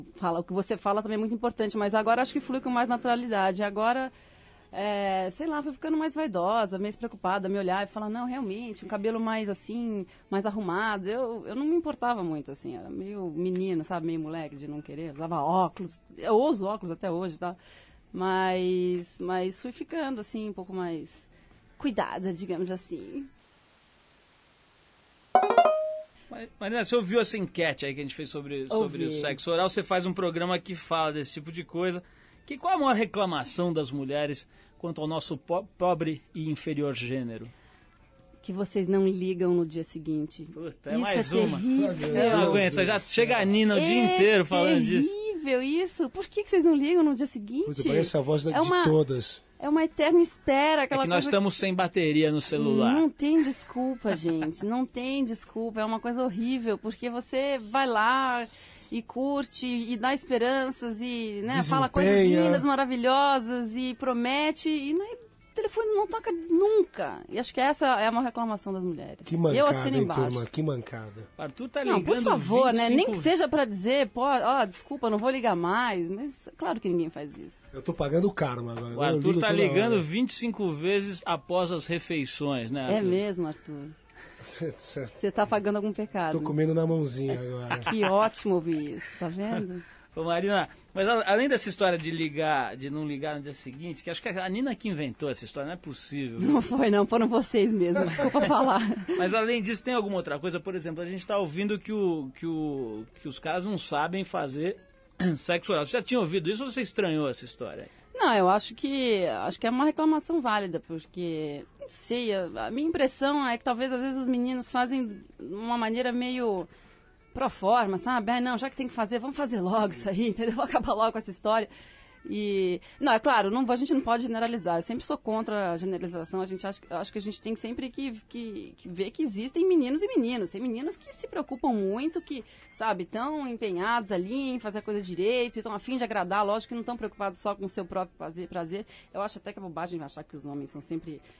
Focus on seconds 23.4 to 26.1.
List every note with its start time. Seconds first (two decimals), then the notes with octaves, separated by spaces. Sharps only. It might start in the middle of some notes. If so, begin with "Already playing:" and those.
25.35 F#5
25.43 G#4
25.50 A#4
25.58 F5
25.65 D#5